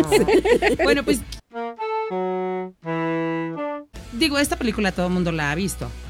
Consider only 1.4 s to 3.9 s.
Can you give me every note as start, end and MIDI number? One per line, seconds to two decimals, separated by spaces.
1.53 1.71 58
1.79 2.09 69
2.11 2.64 54
2.85 3.51 52
3.57 3.78 62